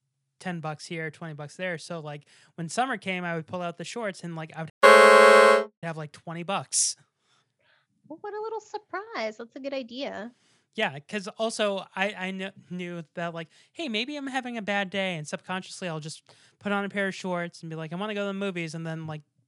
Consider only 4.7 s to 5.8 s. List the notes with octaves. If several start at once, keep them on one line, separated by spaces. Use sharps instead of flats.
G#3 A3 C5 C#5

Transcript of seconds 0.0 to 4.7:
10 bucks here, 20 bucks there. So like when summer came, I would pull out the shorts and like I would